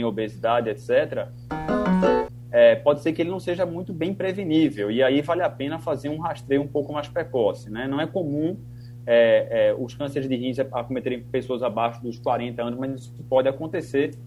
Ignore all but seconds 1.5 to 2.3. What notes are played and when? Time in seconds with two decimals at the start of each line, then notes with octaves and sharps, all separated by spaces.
1.51 D#3
1.68 G#3 B3
1.86 F#3
2.02 B3 F#4 A4 C#5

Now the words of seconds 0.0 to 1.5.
a obesidade, etc.,